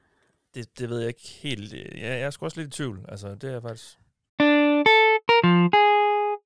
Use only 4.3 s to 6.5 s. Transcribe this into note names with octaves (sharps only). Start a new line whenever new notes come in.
D4
A4
A#4
F3
G#4